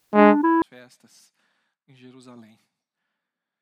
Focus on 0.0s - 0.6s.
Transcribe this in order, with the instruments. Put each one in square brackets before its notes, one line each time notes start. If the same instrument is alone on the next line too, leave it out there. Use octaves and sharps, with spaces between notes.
[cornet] G#3 [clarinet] D4
[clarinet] E4